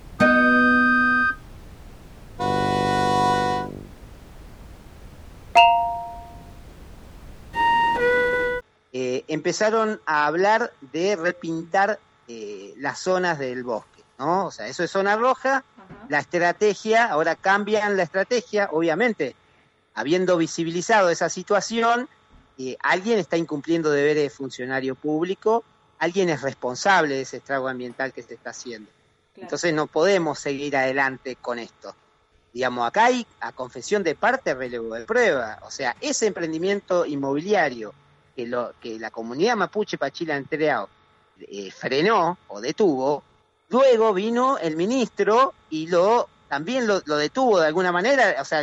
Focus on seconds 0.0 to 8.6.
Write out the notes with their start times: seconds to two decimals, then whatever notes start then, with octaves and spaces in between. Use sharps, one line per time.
0.20 B3 D#4 F#4 D#6 G6
2.40 G1 F#4 B4
5.55 F5 A#5 E7 F7
7.56 A#5
8.00 B4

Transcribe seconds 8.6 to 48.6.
empezaron a hablar de repintar las zonas del bosque, ¿no? O sea, eso es zona roja, la estrategia, ahora cambian la estrategia, obviamente, habiendo visibilizado esa situación, alguien está incumpliendo deberes de funcionario público, alguien es responsable de ese estrago ambiental que se está haciendo. Entonces no podemos seguir adelante con esto. Digamos, acá hay a confesión de parte relevo de prueba. O sea, ese emprendimiento inmobiliario que, lo, que la comunidad mapuche Pachila Entreao eh, frenó o detuvo, luego vino el ministro y lo también lo, lo, detuvo de alguna manera, o sea,